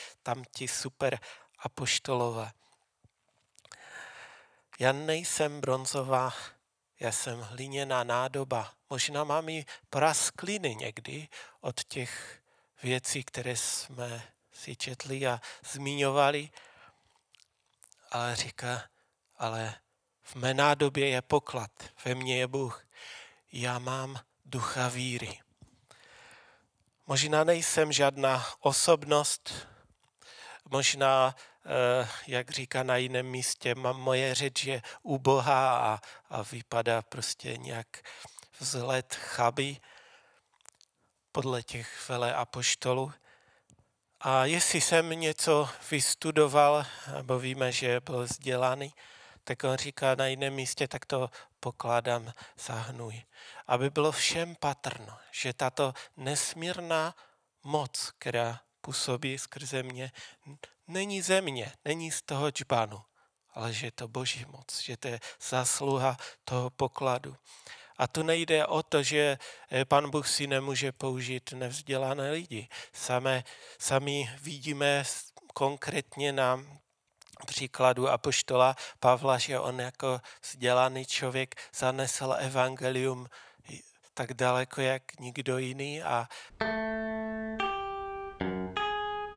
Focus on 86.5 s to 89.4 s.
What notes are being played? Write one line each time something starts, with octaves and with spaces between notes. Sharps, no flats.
A3
G4
F#2
G#4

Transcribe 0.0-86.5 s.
tam ti super apoštolové. Já nejsem bronzová, já jsem hliněná nádoba. Možná mám i praskliny někdy od těch věcí, které jsme si četli a zmiňovali. Ale říká, ale v mé nádobě je poklad, ve mně je Bůh. Já mám ducha víry. Možná nejsem žádná osobnost, možná, eh, jak říká na jiném místě, mám moje řeč je ubohá a, a vypadá prostě nějak vzhled chabý podle těch vele apoštolů. A jestli jsem něco vystudoval, nebo víme, že byl vzdělaný, tak on říká na jiném místě, tak to pokládám za hnůj. Aby bylo všem patrno, že tato nesmírná moc, která působí skrze mě, není ze mě, není z toho čbanu, ale že je to boží moc, že to je zasluha toho pokladu. A tu nejde o to, že eh, pan Bůh si nemůže použít nevzdělané lidi. Samé, sami vidíme konkrétně na příkladu apoštola Pavla, že on jako vzdělaný člověk zanesl evangelium tak daleko, jak nikdo jiný a,